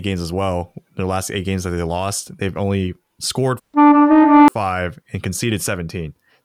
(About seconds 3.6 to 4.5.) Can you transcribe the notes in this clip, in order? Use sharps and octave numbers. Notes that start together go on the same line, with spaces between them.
D4
D4
D#4
D4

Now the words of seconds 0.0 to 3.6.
games as well, their last eight games that they lost, they've only scored